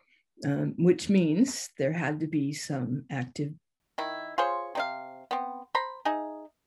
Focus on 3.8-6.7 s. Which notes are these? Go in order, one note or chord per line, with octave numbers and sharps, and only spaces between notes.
D#3 E4
F4 G#4 C5 C#5
C3 D#4 F5
B3 C4
C5 A#5 B5
D#4 G#4 E5